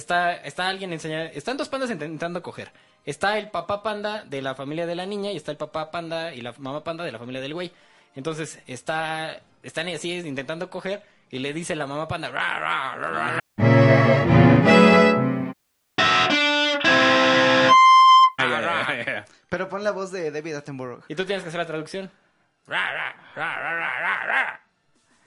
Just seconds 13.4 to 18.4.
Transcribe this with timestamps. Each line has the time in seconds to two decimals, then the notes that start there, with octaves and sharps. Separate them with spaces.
13.59 A#2 C#3 A#3 C#5 E5
14.27 E2 A#2 C#3 B3 F4
14.64 F#3 A3 D4 G#4 B4 E5
15.14 C3
15.99 F#4 E5
16.30 D4
16.85 C4 E4
17.69 C6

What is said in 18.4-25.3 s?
Pero pon la voz de David Attenborough. Y tú tienes que hacer la traducción. Ra, ra, ra, ra, ra, ra, ra.